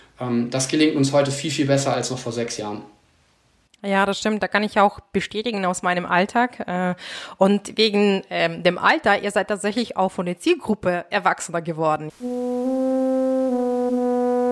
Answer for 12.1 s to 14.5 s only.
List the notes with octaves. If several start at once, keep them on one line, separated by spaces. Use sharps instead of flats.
B3
C4
B3
B3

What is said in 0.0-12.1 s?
ähm, das gelingt uns heute viel, viel besser als noch vor sechs Jahren. Ja, das stimmt. Da kann ich auch bestätigen aus meinem Alltag. Äh, und wegen ähm, dem Alter, ihr seid tatsächlich auch von der Zielgruppe erwachsener geworden.